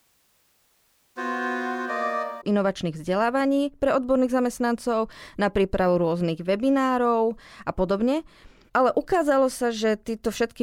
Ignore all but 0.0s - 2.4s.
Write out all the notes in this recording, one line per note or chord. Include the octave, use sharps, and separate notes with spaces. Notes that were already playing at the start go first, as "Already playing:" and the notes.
B3 F4 F#4 C5
A#3 D5 D#5